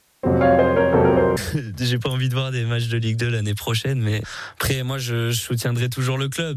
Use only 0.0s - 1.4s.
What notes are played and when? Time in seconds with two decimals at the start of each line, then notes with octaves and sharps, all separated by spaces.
0.23 F2 C3 F#3 C4
0.41 C#5 F5
0.59 C5 D#5
0.76 A#4 C#5
0.93 F2 C3 F#3 C4 A4
1.05 A#4
1.17 C5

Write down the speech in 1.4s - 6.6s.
j'ai pas envie de voir des matchs de Ligue 2 l'année prochaine. Mais après, moi, je, je soutiendrai toujours le club.